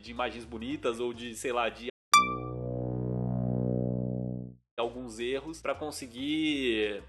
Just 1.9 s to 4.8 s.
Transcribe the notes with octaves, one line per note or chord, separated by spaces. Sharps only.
B1 D6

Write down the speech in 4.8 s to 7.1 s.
alguns erros para conseguir